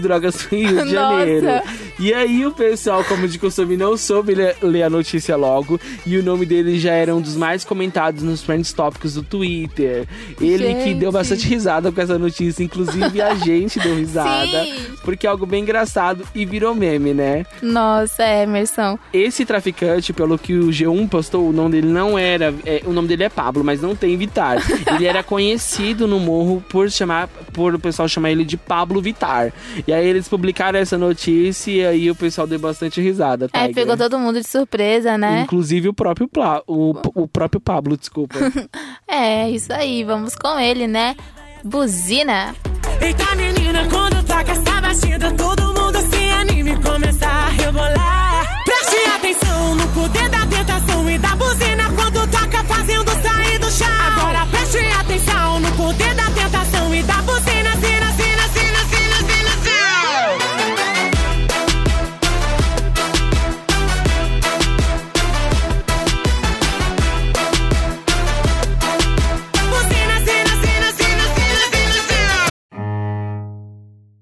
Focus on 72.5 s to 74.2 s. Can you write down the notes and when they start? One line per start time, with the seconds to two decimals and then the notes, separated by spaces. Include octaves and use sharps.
72.73 G#2